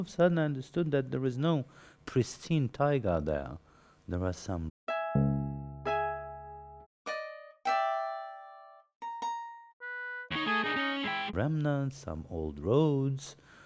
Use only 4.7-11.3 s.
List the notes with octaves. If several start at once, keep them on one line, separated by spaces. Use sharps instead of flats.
E5 G#5
C#2
G#4 E5 G#5
D5 D#5 D6
D5 E5 G5
A#5
A#5
B4
D#2 D#4 C#5
A3 G#4
D4 D#4 G#4
C#4
G#3 E4 G5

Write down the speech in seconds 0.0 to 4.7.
of a sudden I understood that there is no pristine taiga there. There are some